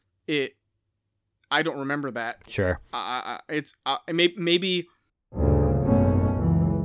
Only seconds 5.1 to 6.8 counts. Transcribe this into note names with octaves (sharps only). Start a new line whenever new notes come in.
D2 G2 A#2 C#3
G#1 F#2 B2 A3 C#4
F#1 C#2 E3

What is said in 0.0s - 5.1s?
it I don't remember that. Sure. uh, it's uh, maybe maybe